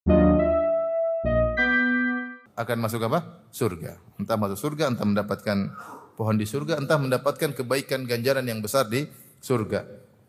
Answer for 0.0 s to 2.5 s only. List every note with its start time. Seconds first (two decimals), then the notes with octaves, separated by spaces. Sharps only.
0.06 D#2 F#3 D4 F4 D#5
0.39 E5
1.24 A#1 D#5
1.57 B3 D6 G6 B6